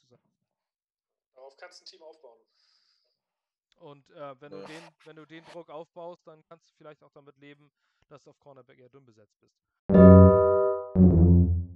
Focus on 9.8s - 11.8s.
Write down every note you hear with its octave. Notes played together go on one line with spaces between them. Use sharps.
G2
F#2 G4 B4 D#5
F#2
F2
E2
F2